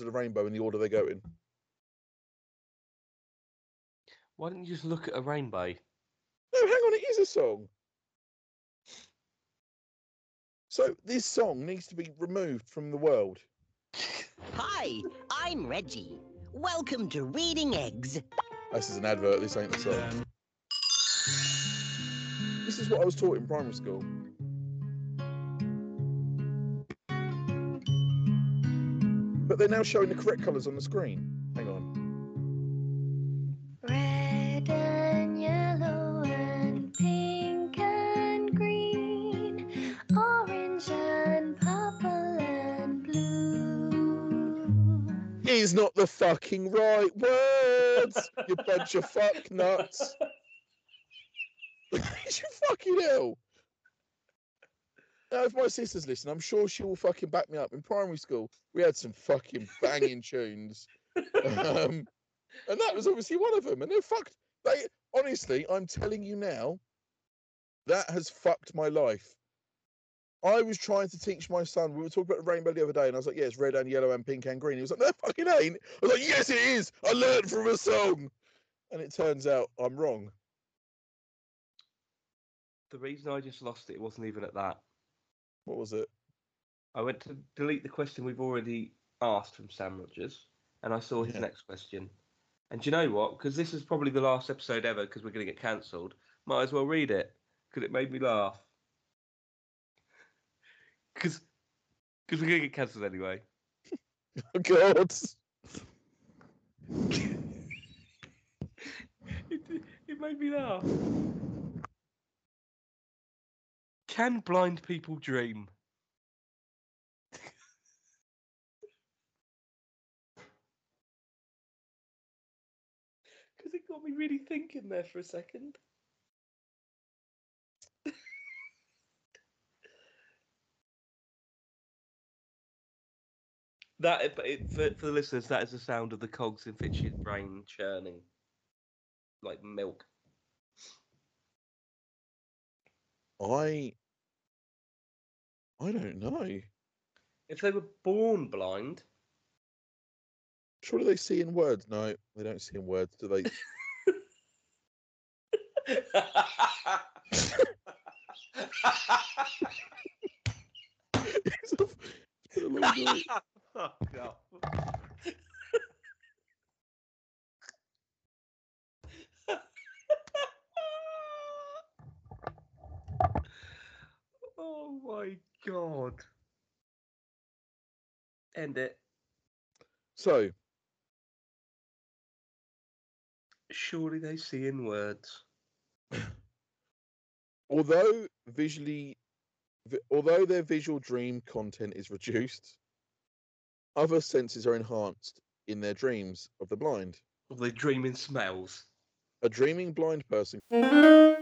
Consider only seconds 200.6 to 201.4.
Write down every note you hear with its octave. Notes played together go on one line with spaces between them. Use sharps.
A#3
C4
D4
D#4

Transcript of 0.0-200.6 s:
of the rainbow in the order they go in. Why didn't you just look at a rainbow? No, hang on, it is a song. So this song needs to be removed from the world. Hi, I'm Reggie. Welcome to Reading Eggs. This is an advert. This ain't the song. This is what I was taught in primary school. But they're now showing the correct colours on the screen. Hang on. Red and yellow and pink and green, orange and purple and blue. Is not the fucking right words, you bunch of fuck nuts. you fucking hell. Now, if my sister's listening, I'm sure she will fucking back me up. In primary school, we had some fucking banging tunes. Um, and that was obviously one of them. And they're fucked. They honestly, I'm telling you now, that has fucked my life. I was trying to teach my son. We were talking about the rainbow the other day, and I was like, "Yeah, it's red and yellow and pink and green." He was like, "No, fucking ain't." I was like, "Yes, it is. I learned from a song." And it turns out I'm wrong. The reason I just lost it wasn't even at that. What was it? I went to delete the question we've already asked from Sam Rogers, and I saw his Yeah. next question. And do you know what? Because this is probably the last episode ever, because we're going to get cancelled. Might as well read it, because it made me laugh. Because we're going to get cancelled anyway. Oh God. It, it made me laugh. Can blind people dream? Because it got me really thinking there for a second. that, but it, for, for the listeners, that is the sound of the cogs in Fitch's brain churning like milk. I. I don't know. If they were born blind, Surely they see in words. No, they don't see in words, do they? It's a- it's a long night. Fuck off. Oh my god. End it. So, Surely they see in words. although visually, vi- although their visual dream content is reduced, other senses are enhanced in their dreams of the blind. Or they dream in smells. A dreaming blind person